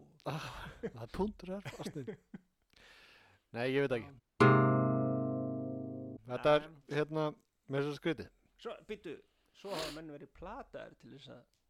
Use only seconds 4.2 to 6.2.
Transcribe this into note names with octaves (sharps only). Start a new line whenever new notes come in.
G#2 C3 A#3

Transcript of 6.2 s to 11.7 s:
Þetta er, hérna, með þess að skriti Svo, býttu, svo hafa menn verið plataðir til þess að